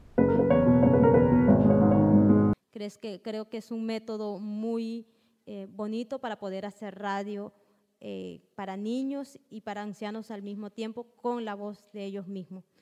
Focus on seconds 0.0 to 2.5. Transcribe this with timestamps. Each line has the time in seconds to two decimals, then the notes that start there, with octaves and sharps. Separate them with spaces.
0.18 F#1 B4
0.28 A#4
0.35 F#1 B4
0.50 E2 C#5
0.66 B2
0.83 F#1 C#5
0.93 B4
0.99 F#1 A#4
1.14 E2 B4
1.32 B2
1.48 G#1 C#5
1.65 G#3
1.70 C#5
1.81 G#2
1.91 C#5
1.97 D#3
2.13 G#1
2.29 G#3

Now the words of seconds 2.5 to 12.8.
¿Crees que, creo que es un método muy eh, bonito para poder hacer radio para niños y para ancianos al mismo tiempo con la voz de ellos mismos.